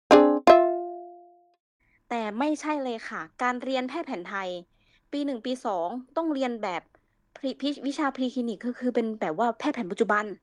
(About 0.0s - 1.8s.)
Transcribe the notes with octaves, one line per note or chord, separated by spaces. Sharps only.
C4 D4 G#4
F4 E5